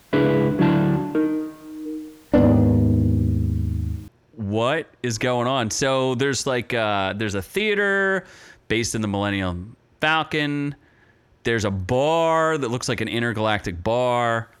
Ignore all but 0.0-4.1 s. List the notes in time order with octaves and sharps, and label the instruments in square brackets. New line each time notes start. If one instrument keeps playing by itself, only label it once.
[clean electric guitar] C#2 D4 E4 G#4 B4 E5
D2 F#3 D4 E4 A5
D#4 A#4
[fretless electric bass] D#2 G#2 B3 D4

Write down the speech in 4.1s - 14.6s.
what is going on? So there's like, uh, there's a theater based in the Millennium Falcon. There's a bar that looks like an intergalactic bar.